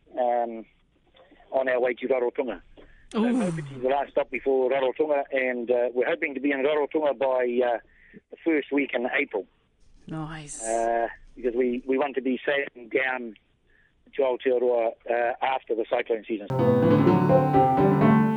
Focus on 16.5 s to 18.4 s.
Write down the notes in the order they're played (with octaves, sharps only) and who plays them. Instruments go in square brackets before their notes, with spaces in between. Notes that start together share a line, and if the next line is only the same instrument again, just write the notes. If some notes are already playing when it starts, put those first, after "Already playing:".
Already playing: [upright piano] C3
[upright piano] A2 [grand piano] B3
[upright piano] A2 [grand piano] E3
[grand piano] D3
C3
[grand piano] D3 [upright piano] F#3
[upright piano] C4
[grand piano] C3 [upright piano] G4
[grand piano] D3 [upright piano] G3
[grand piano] C3
[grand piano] D3 [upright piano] A3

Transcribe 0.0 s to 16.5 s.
um, on our way to Rarotonga. So Maupiti is the last stop before Rarotonga, and uh, we're hoping to be in Rarotonga by uh, the first week in April Nice. uh, because we, we want to be sailing down to Aotearoa uh, after the cyclone season.